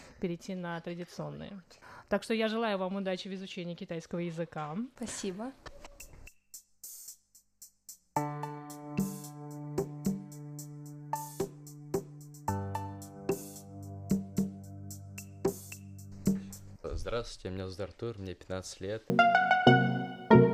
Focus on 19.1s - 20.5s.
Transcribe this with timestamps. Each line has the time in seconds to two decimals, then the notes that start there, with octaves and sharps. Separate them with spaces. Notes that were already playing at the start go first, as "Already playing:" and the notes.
Already playing: C3 F#3 A#3
19.19 F5
19.35 F#5
19.51 F#5
19.66 C3 F#3 A#3 F#5
20.30 C3 F#3 A3 A#4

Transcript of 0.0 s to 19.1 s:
перейти на традиционные. Так что я желаю вам удачи в изучении китайского языка. Спасибо. Здравствуйте, меня зовут Артур, мне 15 лет.